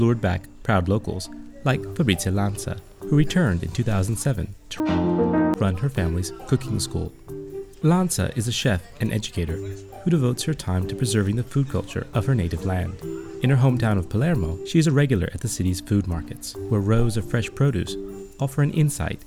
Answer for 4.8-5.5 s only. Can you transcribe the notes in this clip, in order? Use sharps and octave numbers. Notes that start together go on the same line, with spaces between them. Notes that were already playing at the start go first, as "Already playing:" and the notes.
Already playing: D#4
F2
F3
A#3
D#4